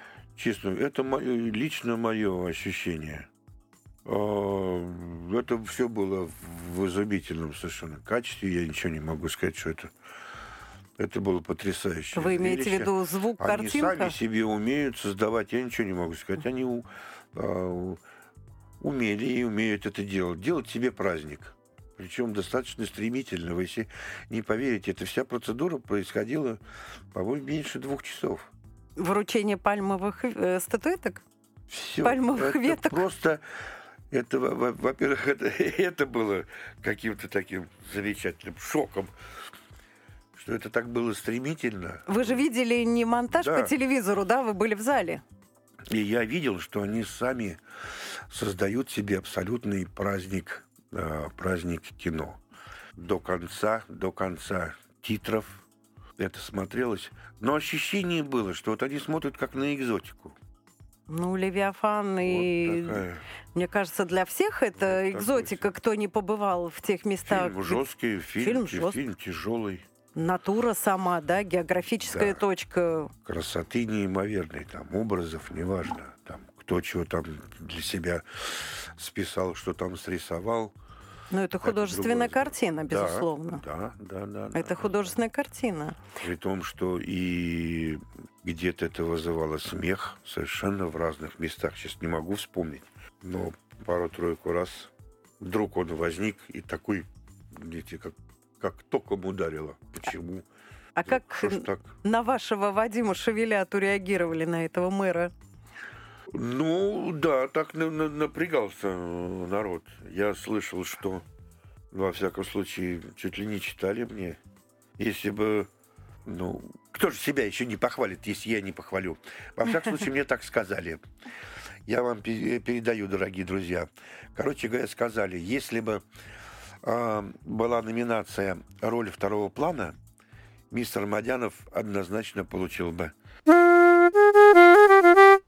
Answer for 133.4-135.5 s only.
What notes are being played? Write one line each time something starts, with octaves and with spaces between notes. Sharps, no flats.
D#4
F4
G#4
G#4
F4
G#4
G4
F4
G4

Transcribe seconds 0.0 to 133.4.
честно, это моё, лично мое ощущение. А, Это все было в изумительном совершенно качестве. Я ничего не могу сказать, что это, это было потрясающе. Вы имеете в виду звук, Они картинка? сами себе умеют создавать, я ничего не могу сказать. Они у- а, умели и умеют это делать. Делать себе праздник. Причем достаточно стремительно. Вы если не поверите, эта вся процедура происходила, по-моему, меньше двух часов. Вручение пальмовых э, статуэток? Все. Пальмовых это веток. Просто это, во- во- во-первых, это, это было каким-то таким замечательным шоком, что это так было стремительно. Вы же видели не монтаж Да. по телевизору, да? Вы были в зале. И я видел, что они сами создают себе абсолютный праздник, э, праздник кино. До конца, до конца титров это смотрелось. Но ощущение было, что вот они смотрят как на экзотику. Ну, Левиафан и... Вот такая. Мне кажется, для всех это Вот такой экзотика, кто не побывал в тех местах. Фильм жесткий, фильм, фильм жесткий. фильм тяжелый. Натура сама, да, географическая Да. точка. Красоты неимоверной, там образов, неважно. Там, кто чего там для себя списал, что там срисовал. Ну, это художественная другое дело. картина, Да, безусловно. Да, да, да. да, Это да. художественная картина. При том, что и где-то это вызывало смех совершенно в разных местах. Сейчас не могу вспомнить. Но пару-тройку раз вдруг он возник и такой, видите, как, как током ударило. Почему? А Ну, как на вашего Вадима Шевеляту реагировали на этого мэра? Ну, да, так на- на- напрягался э, народ. Я слышал, что, во всяком случае, чуть ли не читали мне. Если бы, ну, кто же себя еще не похвалит, если я не похвалю? Во всяком случае, мне так сказали. Я вам пе- передаю, дорогие друзья. Короче говоря, сказали, если бы а, была номинация «Роль второго плана», мистер Мадянов однозначно получил бы